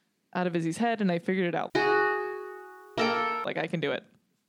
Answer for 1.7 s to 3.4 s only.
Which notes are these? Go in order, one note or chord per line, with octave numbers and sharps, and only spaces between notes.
F#4 G#4
A#3 A4 G5